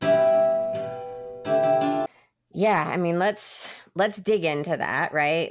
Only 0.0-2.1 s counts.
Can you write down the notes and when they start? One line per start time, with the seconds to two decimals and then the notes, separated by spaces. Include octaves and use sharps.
0.01 B2 G3 B3 E4 G4
0.73 B2 G3 B3
1.45 D3 A3 D4 E4 G4
1.63 E4 G4
1.81 D4 F4